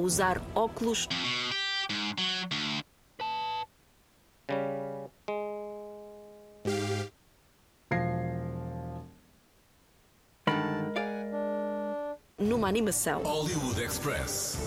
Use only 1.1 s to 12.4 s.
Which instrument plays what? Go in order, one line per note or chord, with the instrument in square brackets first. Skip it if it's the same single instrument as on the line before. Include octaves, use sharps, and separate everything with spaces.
[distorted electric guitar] F2
B2
G4
G#2
F#3
D2
[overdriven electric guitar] B4 A5
[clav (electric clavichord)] C#3 G3 C#4
G#3
[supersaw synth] G#2 G4 F5
[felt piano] E1 F3 G#6 A#6 C7
[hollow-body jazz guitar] G2 D3 D#3 [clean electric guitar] G#3 A#4 B5 [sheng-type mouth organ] A5
[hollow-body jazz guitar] G#4 D5 F5 [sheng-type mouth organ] F#5 G#5
[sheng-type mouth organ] D4